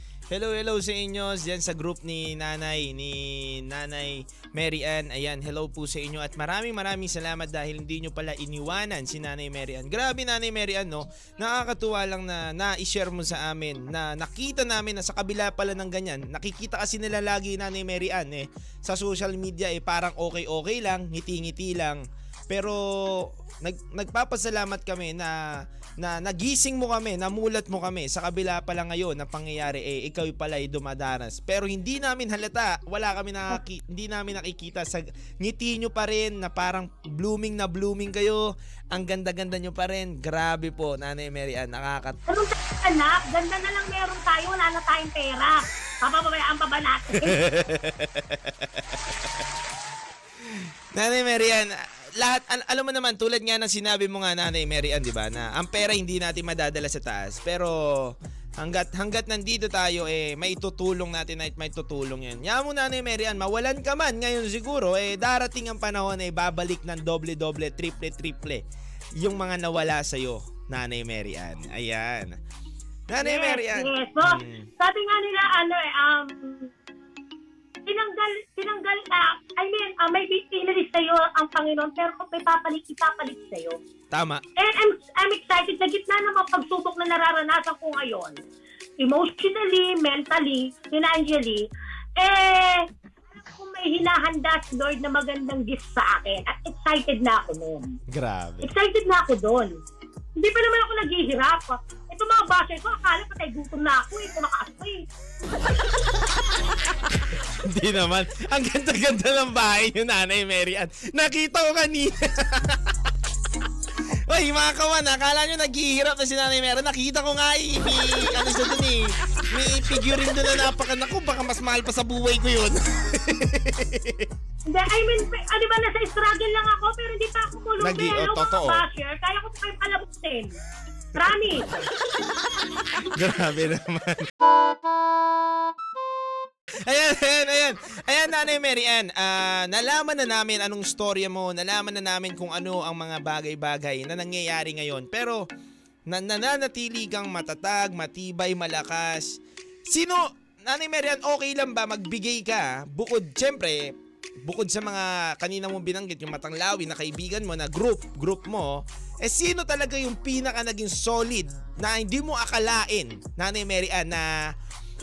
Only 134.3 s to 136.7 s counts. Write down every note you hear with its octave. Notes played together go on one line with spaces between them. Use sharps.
D4 E4 B4 B5
E4
E6
C5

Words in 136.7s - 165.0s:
Ayan, ayan, ayan. Ayan, Nanay Mary Ann. ah, nalaman na namin anong storya mo. Nalaman na namin kung ano ang mga bagay-bagay na nangyayari ngayon. Pero, na nananatili kang matatag, matibay, malakas. Sino, Nanay Mary Ann, okay lang ba magbigay ka? Bukod, syempre, bukod sa mga kanina mong binanggit, yung matanglawi na kaibigan mo na group, group mo, eh sino talaga yung pinaka naging solid na hindi mo akalain, Nanay Mary Ann, na